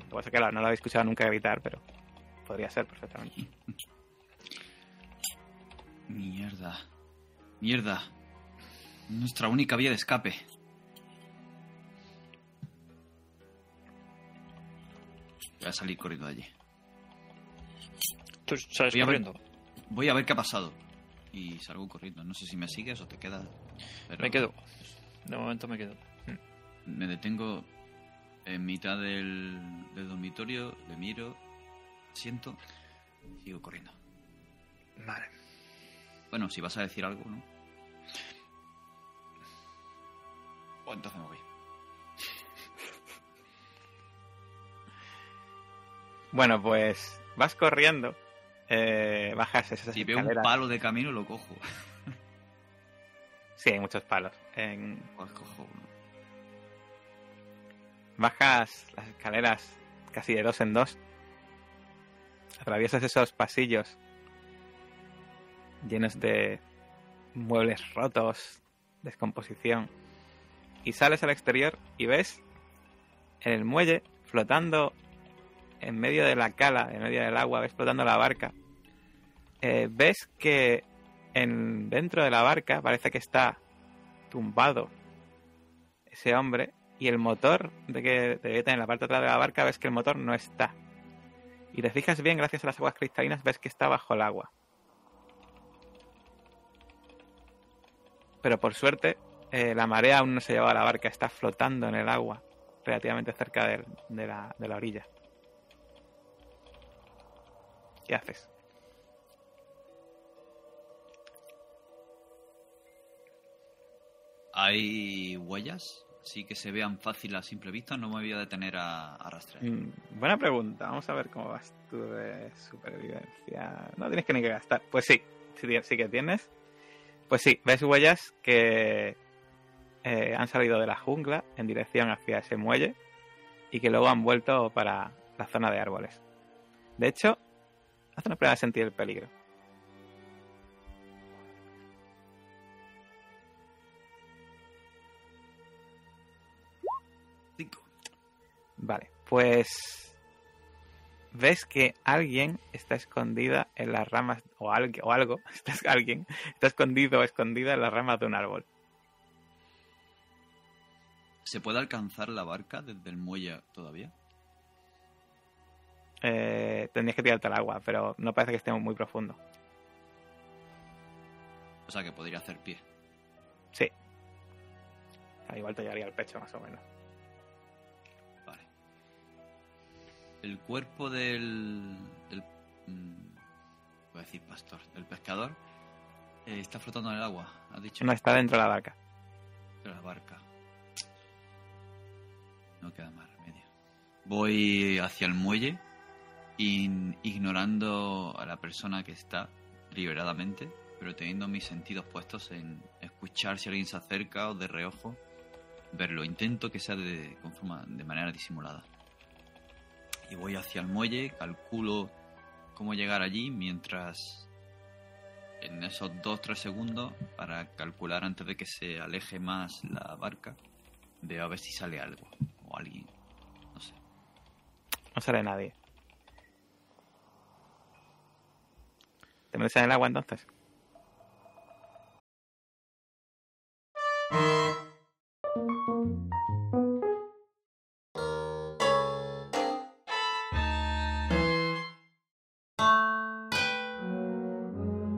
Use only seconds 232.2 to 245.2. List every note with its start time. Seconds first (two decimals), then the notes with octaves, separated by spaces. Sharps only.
233.95 D5
234.31 D#3 E5 B5 C6
235.44 D5
235.56 A#3
235.69 C#6
235.88 A#3
236.05 F2
236.32 A#5
236.49 G#2
236.73 B3
237.02 G#4
238.15 D#2 A#4
238.80 C#2 A4 C#5 G#5 B5
239.53 A#3 C4 D4 G#4
240.07 A4 B5
240.52 D2 D#4 A5
241.30 E3 C6
242.79 A3
243.52 B4 G5
243.96 F#3 A#3
244.73 F#2 G#3